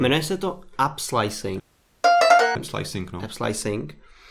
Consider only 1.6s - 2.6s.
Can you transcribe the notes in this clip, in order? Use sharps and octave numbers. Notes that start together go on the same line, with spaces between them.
F5
E5
F5
A#3 F#5